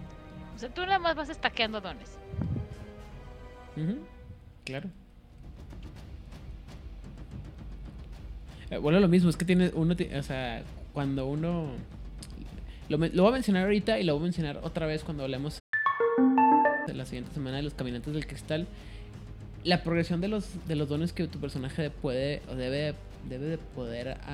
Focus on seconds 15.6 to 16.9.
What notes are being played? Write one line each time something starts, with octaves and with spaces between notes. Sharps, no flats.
A6
C#6
A#4
C4
A5
D4
D5